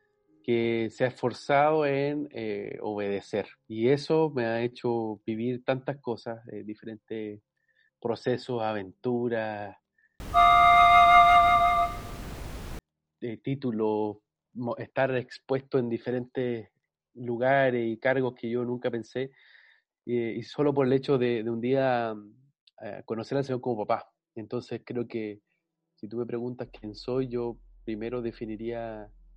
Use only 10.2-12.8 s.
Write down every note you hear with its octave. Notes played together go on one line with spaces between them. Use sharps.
F5 D6 D#6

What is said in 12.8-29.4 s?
eh, títulos, estar expuesto en diferentes lugares y cargos que yo nunca pensé, eh, y solo por el hecho de, un día eh, conocer al Señor como papá. Entonces creo que si tú me preguntas quién soy, yo primero definiría